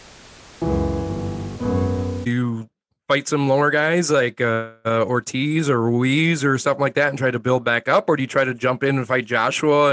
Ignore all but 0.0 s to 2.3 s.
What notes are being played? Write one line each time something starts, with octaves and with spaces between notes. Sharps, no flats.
C#2 F#2 E3
G1
G#1 F#2 B3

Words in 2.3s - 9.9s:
You fight some lower guys like uh, uh, Ortiz or Ruiz or something like that and try to build back up, or do you try to jump in and fight Joshua?